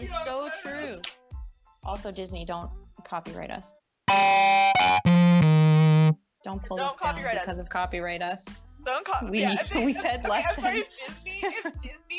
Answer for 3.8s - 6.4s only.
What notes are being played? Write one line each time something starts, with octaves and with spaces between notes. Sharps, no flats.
G5 B5
F#5 G#5
F3
D#3